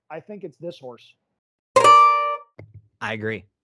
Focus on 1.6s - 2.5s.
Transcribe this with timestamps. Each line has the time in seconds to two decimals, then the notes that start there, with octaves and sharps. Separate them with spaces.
1.76 C5
1.80 A#4
1.84 D5